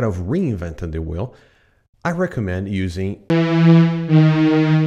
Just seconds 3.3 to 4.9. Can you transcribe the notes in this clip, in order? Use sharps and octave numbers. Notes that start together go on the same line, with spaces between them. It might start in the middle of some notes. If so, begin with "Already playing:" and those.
Already playing: E3
D#3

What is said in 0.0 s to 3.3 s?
of reinventing the wheel, I recommend using